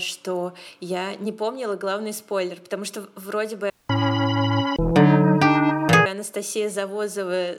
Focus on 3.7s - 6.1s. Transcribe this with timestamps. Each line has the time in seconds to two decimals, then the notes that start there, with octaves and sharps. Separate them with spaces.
3.89 A2 C#4 B5
4.79 E1 E3
4.96 D3 F#3 D#4
5.41 D4 G4
5.89 A#2 E3 G#4